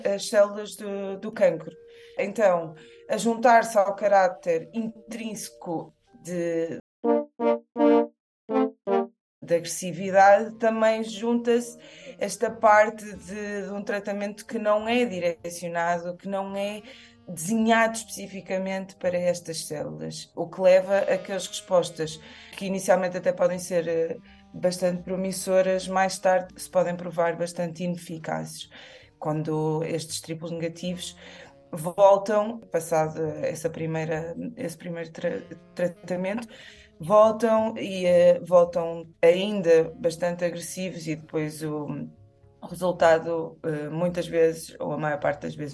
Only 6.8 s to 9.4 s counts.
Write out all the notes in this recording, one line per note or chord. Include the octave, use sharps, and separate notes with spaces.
A#3 D4
A#3 D4
A#3 D4
A3 C4
G3 A#3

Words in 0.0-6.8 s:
as células do, do cancro. Então, a juntar-se ao caráter intrínseco de,